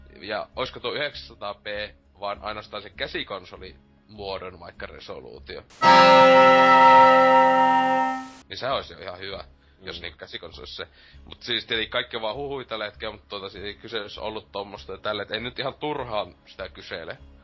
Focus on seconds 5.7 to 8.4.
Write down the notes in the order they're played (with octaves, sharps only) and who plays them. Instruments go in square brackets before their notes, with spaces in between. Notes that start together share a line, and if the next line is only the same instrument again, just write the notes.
[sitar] C3 F3 G3 [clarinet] C4 [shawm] E5 [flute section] A#5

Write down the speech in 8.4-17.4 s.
Niin se olisi jo ihan hyvä, mm. jos niinku käsikonsolissa se. Mut siis tietenkin kaikki vaan huhui tällä hetkellä, mutta tuota, ei kyse olisi ollut tommosta ja tälle, että ei nyt ihan turhaan sitä kysele.